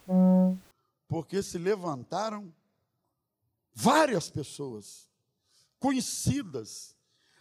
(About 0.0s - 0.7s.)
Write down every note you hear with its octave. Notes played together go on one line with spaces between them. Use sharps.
F#3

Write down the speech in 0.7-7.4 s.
porque se levantaram várias pessoas conhecidas.